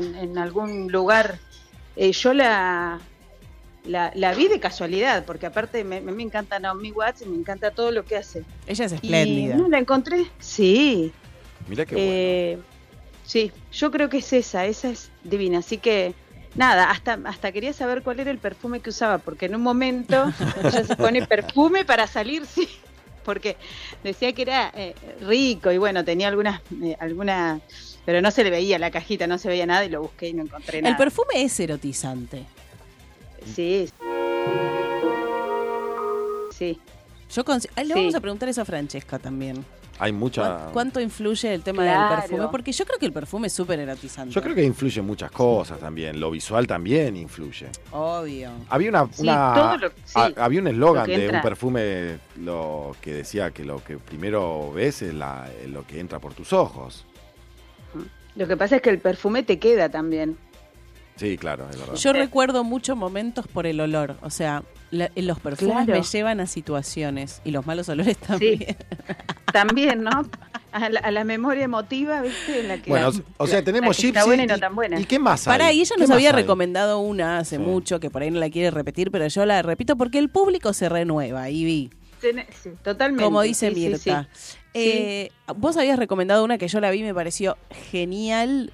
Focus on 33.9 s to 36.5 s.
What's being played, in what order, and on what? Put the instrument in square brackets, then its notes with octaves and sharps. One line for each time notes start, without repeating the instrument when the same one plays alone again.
[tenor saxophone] C#4 [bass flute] F4 [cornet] A#4
[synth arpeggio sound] D3 F#4
[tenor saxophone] A#3 [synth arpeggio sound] E4 B4 [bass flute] C5
[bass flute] G#4
[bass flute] G#4 [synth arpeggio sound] B5 C6 D#6